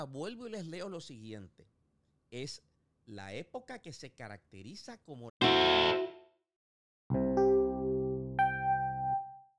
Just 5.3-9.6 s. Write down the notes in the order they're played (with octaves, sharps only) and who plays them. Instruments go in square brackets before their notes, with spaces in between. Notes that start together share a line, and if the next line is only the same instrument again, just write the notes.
[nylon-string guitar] E4 F#4 [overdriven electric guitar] A4 C5
[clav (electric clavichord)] C2 C3
[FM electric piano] G4
G5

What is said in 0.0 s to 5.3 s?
vuelvo y les leo lo siguiente. Es la época que se caracteriza como